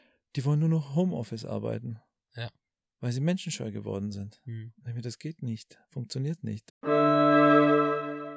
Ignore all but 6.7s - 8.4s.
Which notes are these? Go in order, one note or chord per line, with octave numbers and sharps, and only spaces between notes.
D3 E5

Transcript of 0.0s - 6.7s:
die wollen nur noch Homeoffice arbeiten. Ja. Weil sie menschenscheu geworden sind. Hm. Das geht nicht, funktioniert nicht.